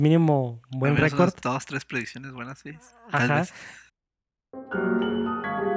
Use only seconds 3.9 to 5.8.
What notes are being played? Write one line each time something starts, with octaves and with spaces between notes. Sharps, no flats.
C4
A#1 F#3 G3 F6 F#6
F#1 G#4 F#7
A5 D#6
G#1 F5 C#6 G#6 B6
G3 F4 G#4